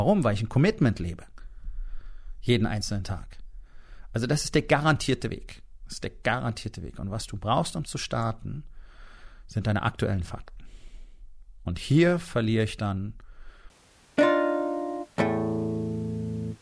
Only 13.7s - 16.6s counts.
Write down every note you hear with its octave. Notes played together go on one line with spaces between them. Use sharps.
D4 D#4 F4
E2 A2 A3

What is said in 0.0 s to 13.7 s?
Warum? Weil ich ein Commitment lebe. Jeden einzelnen Tag. Also das ist der garantierte Weg. Das ist der garantierte Weg. Und was du brauchst, um zu starten, sind deine aktuellen Fakten. Und hier verliere ich dann